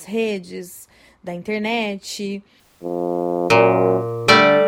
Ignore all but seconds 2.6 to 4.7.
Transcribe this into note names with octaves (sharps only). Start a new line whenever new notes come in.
F2
F#2 A#2
D3 G3 A3 D5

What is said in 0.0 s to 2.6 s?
redes, da internet,